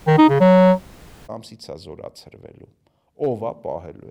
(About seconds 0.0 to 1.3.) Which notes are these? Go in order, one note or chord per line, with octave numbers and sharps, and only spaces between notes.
D#3
D#4
C#3
F#3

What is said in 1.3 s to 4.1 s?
ամսից է զորացրվելու ով է պահելու